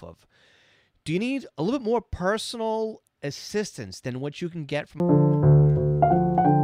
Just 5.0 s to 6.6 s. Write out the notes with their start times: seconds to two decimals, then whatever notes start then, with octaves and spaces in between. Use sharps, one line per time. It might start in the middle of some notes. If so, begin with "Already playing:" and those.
Already playing: F3
5.09 D3
5.43 D2
5.76 D2
6.02 F5
6.10 F3 F#5
6.38 F#5
6.45 D3 G5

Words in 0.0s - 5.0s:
of? Do you need a little bit more personal assistance than what you can get from